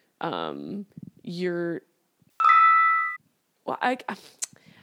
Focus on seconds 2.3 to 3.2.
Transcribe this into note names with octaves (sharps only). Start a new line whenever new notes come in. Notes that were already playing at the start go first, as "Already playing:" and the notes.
D#6 E6 B6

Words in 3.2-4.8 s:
well, I. I